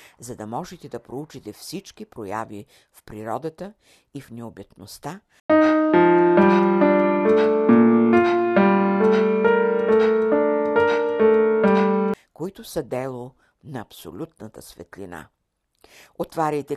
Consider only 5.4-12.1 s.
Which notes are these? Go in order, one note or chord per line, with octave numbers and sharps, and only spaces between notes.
D#4
F3
G3
D4
A3
A#2
F4
G3
A3
A#4
A3
D4
A#4
A3
G3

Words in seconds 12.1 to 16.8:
които са дело на абсолютната светлина. Отваряйте